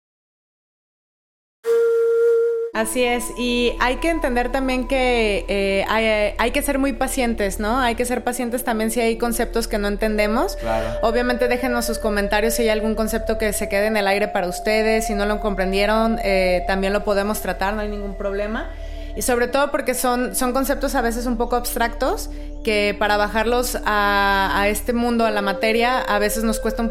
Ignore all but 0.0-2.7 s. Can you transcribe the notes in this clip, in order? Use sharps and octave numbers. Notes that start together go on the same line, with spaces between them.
A#4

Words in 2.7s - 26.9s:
Así es, y hay que entender también que eh, hay, hay que ser muy pacientes, ¿no? Hay que ser pacientes también si hay conceptos que no entendemos. Claro. Obviamente déjenos sus comentarios si hay algún concepto que se quede en el aire para ustedes, si no lo comprendieron, eh, también lo podemos tratar, no hay ningún problema. Y sobre todo porque son, son conceptos a veces un poco abstractos que para bajarlos a, a, este mundo, a la materia, a veces nos cuesta un